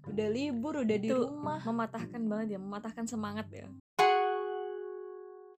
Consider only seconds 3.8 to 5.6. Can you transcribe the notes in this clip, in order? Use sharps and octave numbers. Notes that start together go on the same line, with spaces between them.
F#4 G#4 F#5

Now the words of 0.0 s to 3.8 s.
udah libur udah di Itu rumah. Mematahkan banget ya, mematahkan semangat ya.